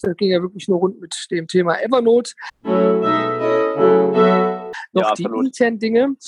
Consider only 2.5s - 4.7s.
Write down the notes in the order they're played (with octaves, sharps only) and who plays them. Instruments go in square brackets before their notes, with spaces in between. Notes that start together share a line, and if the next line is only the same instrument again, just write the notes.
[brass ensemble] A2 [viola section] F#3 A3 C#4 E4 A4
[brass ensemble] B2 [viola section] G#3 D#4 A4 E5
[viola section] C#4 E4 A4 D#5
[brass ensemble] C#3 [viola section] F#3 A3 E4 A4
[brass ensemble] F#3 [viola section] B3 F#4 A4 E5